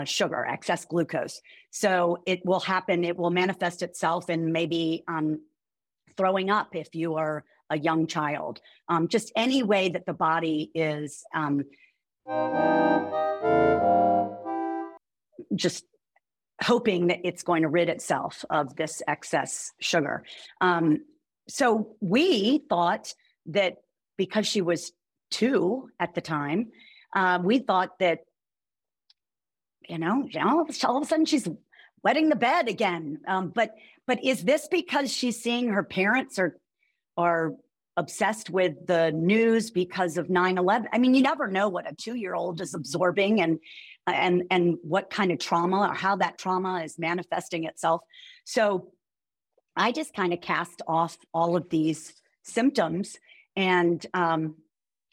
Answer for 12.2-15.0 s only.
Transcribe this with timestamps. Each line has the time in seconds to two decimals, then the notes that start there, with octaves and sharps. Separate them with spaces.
12.28 B2 D#4 C5 G5
12.52 G2 E3 B3 D4 D#4 G5
13.11 G4 D#5
13.42 E2 C#3 G#3 E4 A4 F5
13.76 G#2 G3 A#3
14.44 E4 G4